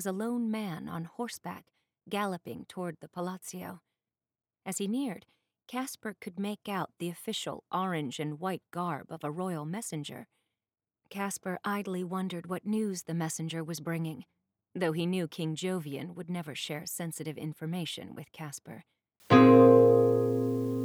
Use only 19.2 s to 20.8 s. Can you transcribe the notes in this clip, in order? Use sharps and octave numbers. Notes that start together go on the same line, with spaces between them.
A#2 C4 G#4